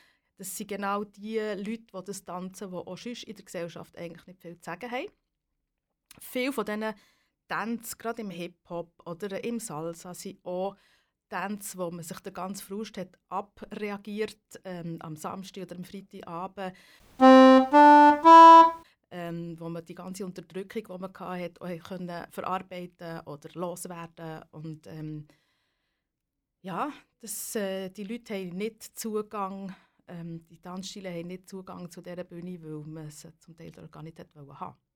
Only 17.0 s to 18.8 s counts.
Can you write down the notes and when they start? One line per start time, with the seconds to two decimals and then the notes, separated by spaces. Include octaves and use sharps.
17.21 C4
17.73 D4
18.25 E4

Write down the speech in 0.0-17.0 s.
das sind genau die Leute, die das tanzen, die auch sonst in der Gesellschaft eigentlich nicht viel zu sagen haben. Viele von diesen Tänzen, gerade im Hip-Hop oder im Salsa, sind auch Tänze, wo man sich den ganzen Frust hat abreagiert ähm, am Samstag oder am Freitagabend,